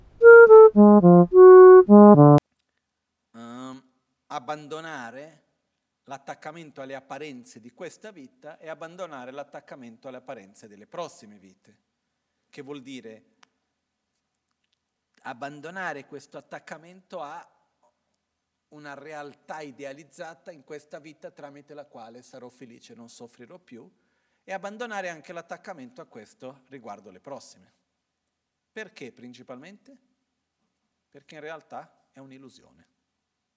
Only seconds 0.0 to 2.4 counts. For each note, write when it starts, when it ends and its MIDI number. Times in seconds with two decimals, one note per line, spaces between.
0.22 0.47 70
0.48 0.66 69
0.75 0.98 56
1.02 1.21 53
1.33 1.79 66
1.88 2.14 56
2.16 2.36 50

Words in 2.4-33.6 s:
um, abbandonare l'attaccamento alle apparenze di questa vita e abbandonare l'attaccamento alle apparenze delle prossime vite che vuol dire abbandonare questo attaccamento a una realtà idealizzata in questa vita tramite la quale sarò felice non soffrirò più, e abbandonare anche l'attaccamento a questo riguardo le prossime. Perché principalmente? Perché in realtà è un'illusione.